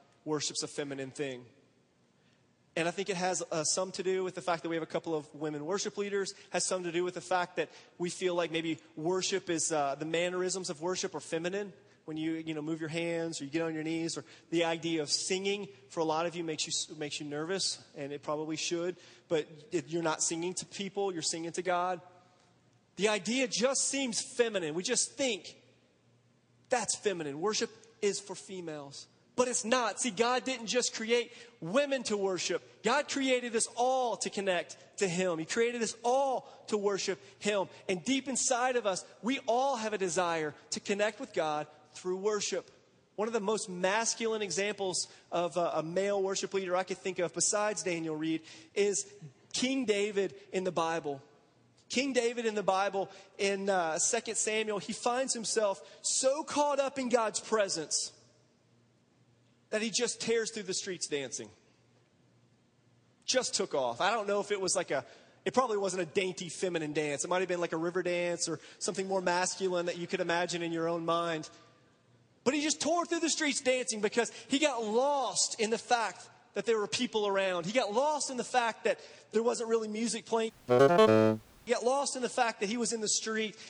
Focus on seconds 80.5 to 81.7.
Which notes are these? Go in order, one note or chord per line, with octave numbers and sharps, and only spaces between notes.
B2
C#3
F3
A3
A2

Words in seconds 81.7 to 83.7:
He got lost in the fact that he was in the street.